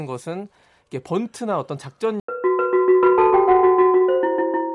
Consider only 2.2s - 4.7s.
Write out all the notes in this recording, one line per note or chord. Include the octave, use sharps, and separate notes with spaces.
B4
F#4
B4
F#4
F#4
F#4 B4 B5
F#4 A4 A5
F#4 G4 G5
F#4 F#5
F#4
F#4
F#4
C5
E4
E4
E4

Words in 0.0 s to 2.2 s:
것은 이게 번트나 어떤 작전